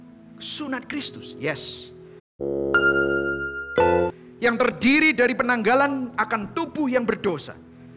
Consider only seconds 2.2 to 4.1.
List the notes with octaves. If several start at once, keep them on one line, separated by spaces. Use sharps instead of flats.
C#2
F6
F2 B4 A5